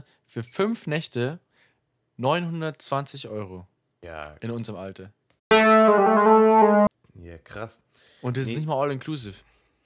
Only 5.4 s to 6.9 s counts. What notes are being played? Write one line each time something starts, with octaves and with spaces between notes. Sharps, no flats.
A3
G#3
G3
A3
G#3
A3
G#3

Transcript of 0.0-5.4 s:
für fünf Nächte 920 Euro Ja, in unserem Alter.